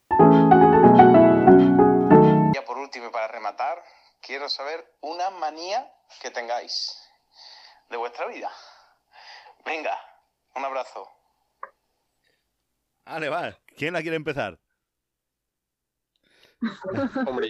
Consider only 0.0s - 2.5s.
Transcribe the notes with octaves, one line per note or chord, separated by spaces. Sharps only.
A5
E3 A3 C#4 G#4 G#5
F#4 F#5
G#4 G#5
A4 A5
B2 F#3 A3 G#4 G#5
F#4 F#5
E4 E5
B2 F#3 C#4 F#4 F#5
G#4 G#5
D#3 F#3 A3 A4 A5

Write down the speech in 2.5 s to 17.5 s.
ya por último para rematar, quiero saber una manía que tengáis de vuestra vida. Venga, un abrazo. Vale, va. ¿Quién la quiere empezar? Hombre,